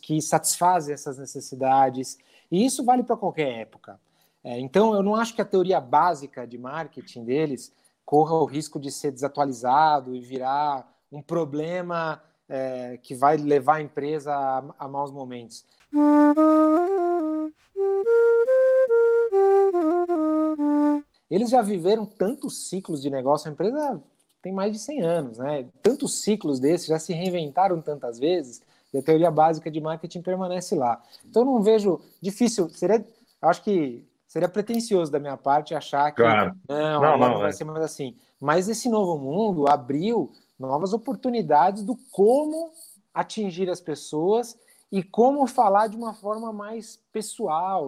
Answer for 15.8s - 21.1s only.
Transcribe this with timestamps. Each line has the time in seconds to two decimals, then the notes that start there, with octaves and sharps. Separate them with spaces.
15.93 D4
16.36 D#4
16.77 F4
16.87 G4
16.98 F4
17.20 D#4
17.76 G4
18.05 A#4
18.46 C5
18.89 A#4
19.31 G4
19.73 F4
19.82 D#4
19.91 F4
20.08 F4
20.16 D#4
20.57 D4